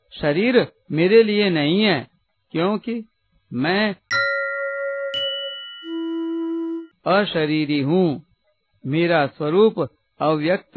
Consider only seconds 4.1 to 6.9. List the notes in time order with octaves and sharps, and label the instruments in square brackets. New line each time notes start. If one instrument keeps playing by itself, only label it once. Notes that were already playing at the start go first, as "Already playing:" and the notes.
[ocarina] C#5 [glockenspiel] F6 A#6 B6
[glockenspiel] F#7
[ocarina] E4